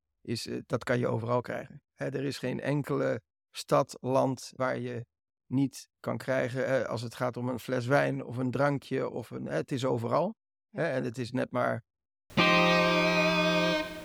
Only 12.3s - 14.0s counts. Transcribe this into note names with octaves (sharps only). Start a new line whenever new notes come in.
F3 D#4 G4 C5